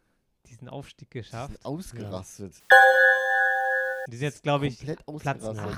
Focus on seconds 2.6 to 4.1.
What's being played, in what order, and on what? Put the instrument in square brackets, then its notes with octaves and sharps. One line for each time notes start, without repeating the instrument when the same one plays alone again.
[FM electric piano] C5 G5 F#6 G#6 A6